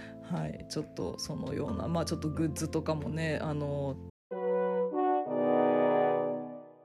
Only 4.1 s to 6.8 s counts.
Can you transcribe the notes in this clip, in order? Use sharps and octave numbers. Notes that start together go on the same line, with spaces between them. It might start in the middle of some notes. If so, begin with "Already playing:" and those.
F#3 B4
D4 F#4
B2 D#3 B3 D#4 G#4 D5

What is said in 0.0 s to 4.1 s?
はい、ちょっとそのようなまあちょっとグッズとかもねあの